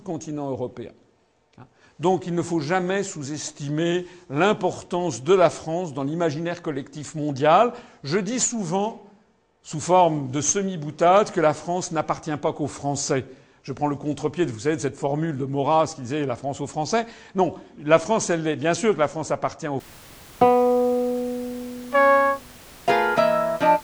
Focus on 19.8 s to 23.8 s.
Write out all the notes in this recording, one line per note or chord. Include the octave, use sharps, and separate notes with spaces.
B3
C#4 C#5
A3 F4 G#4 A#4 B4 F5
E3 A#3 D#5 E5
F3 D4 D#5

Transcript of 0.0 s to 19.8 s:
continent européen. Donc il ne faut jamais sous-estimer l'importance de la France dans l'imaginaire collectif mondial. Je dis souvent, sous forme de semi-boutade, que la France n'appartient pas qu'aux Français. Je prends le contre-pied, vous savez, de cette formule de Maurras qui disait la France aux Français. Non, la France, elle est, bien sûr que la France appartient au